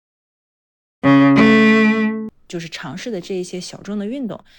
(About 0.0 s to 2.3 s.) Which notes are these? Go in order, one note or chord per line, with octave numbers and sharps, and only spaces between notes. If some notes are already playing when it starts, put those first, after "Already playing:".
C#3
A3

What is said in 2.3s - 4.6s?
就是尝试的这一些小众的运动。